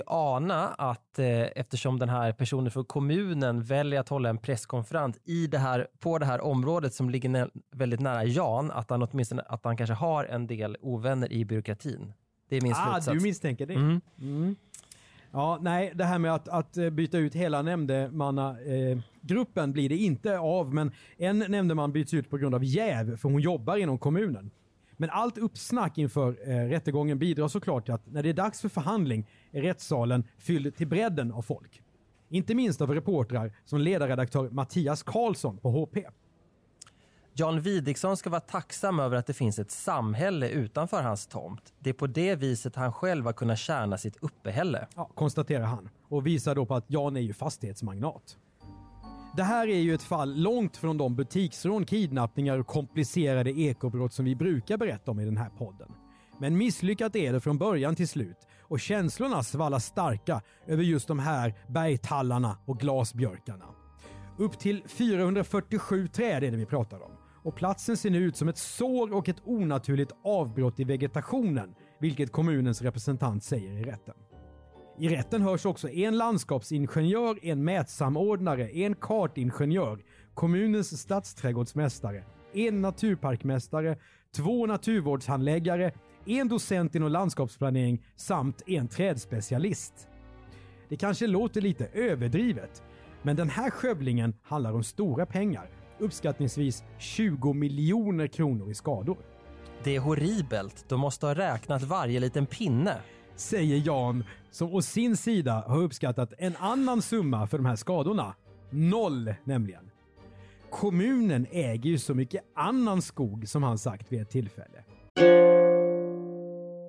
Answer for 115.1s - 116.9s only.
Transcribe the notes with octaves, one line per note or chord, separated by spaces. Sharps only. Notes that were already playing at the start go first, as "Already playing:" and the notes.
F3 D4 C#5 F#5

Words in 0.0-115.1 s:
ana att eh, eftersom den här personen från kommunen väljer att hålla en presskonferens i det här, på det här området som ligger nä- väldigt nära Jan, att han åtminstone att han kanske har en del ovänner i byråkratin. Det är min Ah, slutsats. du misstänker det? Mm. Mm. Ja, nej, det här med att, att eh, byta ut hela nämndemannagruppen eh, blir det inte av, men en nämndeman byts ut på grund av jäv, för hon jobbar inom kommunen. Men allt uppsnack inför eh, rättegången bidrar såklart till att när det är dags för förhandling är rättssalen fylld till bredden av folk. Inte minst av reportrar som ledarredaktör Mattias Karlsson på HP. Jan Widiksson ska vara tacksam över att det finns ett samhälle utanför hans tomt. Det är på det viset han själv har kunnat tjäna sitt uppehälle. Ja, konstaterar han och visar då på att Jan är ju fastighetsmagnat. Det här är ju ett fall långt från de butiksrån, kidnappningar och komplicerade ekobrott som vi brukar berätta om i den här podden. Men misslyckat är det från början till slut och känslorna svallar starka över just de här bergtallarna och glasbjörkarna. Upp till 447 träd är det vi pratar om och platsen ser nu ut som ett sår och ett onaturligt avbrott i vegetationen, vilket kommunens representant säger i rätten. I rätten hörs också en landskapsingenjör, en mätsamordnare, en kartingenjör, kommunens stadsträdgårdsmästare, en naturparkmästare, två naturvårdshandläggare, en docent inom landskapsplanering samt en trädspecialist. Det kanske låter lite överdrivet, men den här skövlingen handlar om stora pengar, uppskattningsvis 20 miljoner kronor i skador. Det är horribelt. De måste ha räknat varje liten pinne. säger Jan som å sin sida har uppskattat en annan summa för de här skadorna. Noll nämligen. Kommunen äger ju så mycket annan skog som han sagt vid ett tillfälle.